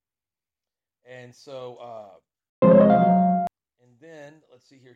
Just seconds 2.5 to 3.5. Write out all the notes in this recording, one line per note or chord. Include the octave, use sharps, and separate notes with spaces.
C2 C3 F3 G#3 C5
C#5
D#5
F5
F#3